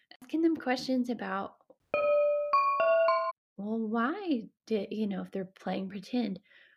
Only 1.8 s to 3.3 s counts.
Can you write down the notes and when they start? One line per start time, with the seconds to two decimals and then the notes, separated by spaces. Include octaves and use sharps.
1.94 D5
2.53 C#6
2.80 E5
3.08 C6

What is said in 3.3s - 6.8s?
well, why did, you know, if they're playing pretend,